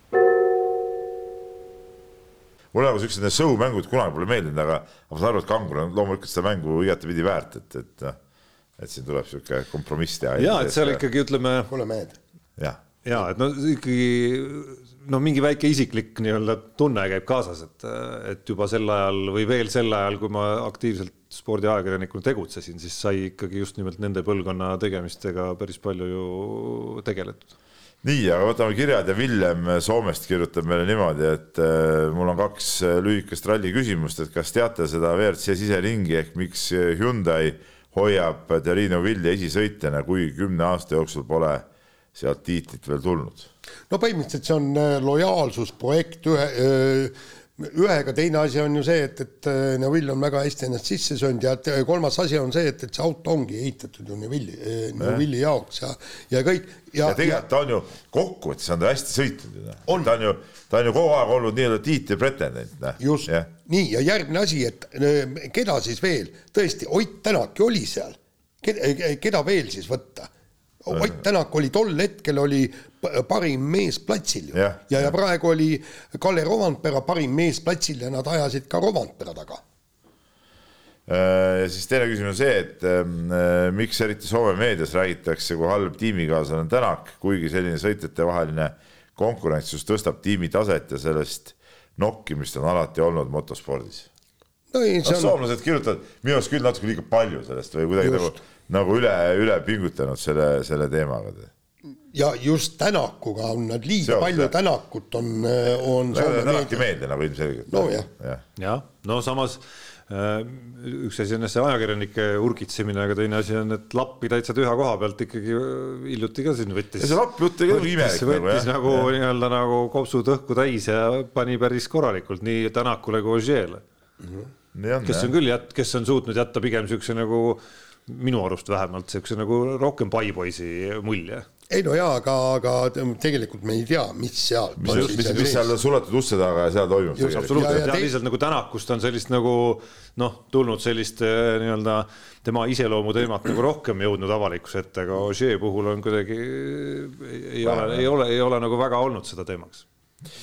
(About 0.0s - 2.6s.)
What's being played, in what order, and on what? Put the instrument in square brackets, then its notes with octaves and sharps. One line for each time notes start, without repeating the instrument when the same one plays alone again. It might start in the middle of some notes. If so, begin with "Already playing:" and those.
[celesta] F#4 G4 A#4 C5 F#5 A6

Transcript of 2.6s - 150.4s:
mulle nagu siuksed need show mängud kunagi pole meeldinud, aga ma saan aru, et Kangur on loomulikult seda mängu igatepidi väärt, et, et noh, et siin tuleb sihuke kompromiss teha. ja, et seal ikkagi ütleme. kuule mehed. jah ja et no ikkagi no mingi väike isiklik nii-öelda tunne käib kaasas, et, et juba sel ajal või veel sel ajal, kui ma aktiivselt spordiajakirjanikuna tegutsesin, siis sai ikkagi just nimelt nende põlvkonna tegemistega päris palju ju tegeletud nii, aga võtame kirjad ja Villem Soomest kirjutab meile niimoodi, et äh, mul on kaks äh, lühikest ralli küsimust, et kas teate seda WRC siseringi ehk miks Hyundai hoiab Terrino Vilja esisõitjana, kui kümne aasta jooksul pole sealt tiitlit veel tulnud? no põhimõtteliselt see on äh, lojaalsusprojekt ühe öö ühega, teine asi on ju see, et, et äh, Neville on väga hästi ennast sisse söönud ja äh, kolmas asi on see, et, et see auto ongi ehitatud ju Neville'i, äh, Neville'i jaoks ja, ja kõik. ja, ja tegelikult ta on ju kokkuvõttes on ta hästi sõitnud ju, noh. ta on ju, ta on ju kogu aeg olnud nii-öelda tiitli pretendent, noh. just, nii ja järgmine asi, et keda siis veel, tõesti, Ott Tänak ju oli seal, keda veel siis võtta Ott Tänak oli tol hetkel oli parim mees platsil ju ja, ja, ja praegu oli Kalle Rovandpera parim mees platsil ja nad ajasid ka Rovandpera taga. Äh, ja siis teine küsimus on see, et äh, miks eriti Soome meedias räägitakse, kui halb tiimikaaslane on Tänak, kuigi selline sõitjatevaheline konkurents just tõstab tiimi taset ja sellest nokkimist on alati olnud motospordis no ei, see on. soomlased kirjutavad minu arust küll natuke liiga palju sellest või kuidagi nagu, nagu üle, üle pingutanud selle, selle teemaga. ja just Tänakuga on nad liiga Seos, palju, Tänakut on, on. Tänak ei meeldi nagu ilmselgelt. nojah. jah ja., no samas äh, üks asi on see ajakirjanike urgitsemine, aga teine asi on, et Lappi täitsa tühja koha pealt ikkagi äh, hiljuti ka siin võttis. see Lapp jutt oli ka imelik. võttis nagu, nagu nii-öelda nagu kopsud õhku täis ja pani päris korralikult nii Tänakule kui Ožeele mm. -hmm kes on küll jät-, kes on suutnud jätta pigem siukse nagu minu arust vähemalt siukse nagu rohkem paipoisi mulje ei no jaa, aga, aga tegelikult me ei tea, mis seal. mis, mis, mis, mis seal suletud uste taga ja seal toimub. absoluutselt, ja, ja lihtsalt nagu Tänakust on sellist nagu noh, tulnud sellist eh, nii-öelda tema iseloomu teemat nagu rohkem jõudnud avalikkuse ette, aga Ožee puhul on kuidagi ei ole, ei ole, ei ole nagu väga olnud seda teemaks